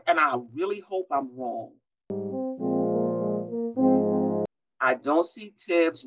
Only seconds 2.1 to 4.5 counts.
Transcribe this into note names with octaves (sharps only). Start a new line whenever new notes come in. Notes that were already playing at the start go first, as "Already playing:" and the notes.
Already playing: G#2 G3
C4
A#2 F3 G#3 C4
A#3
G#3
A#3
G#2 F3 G#3 C4
C4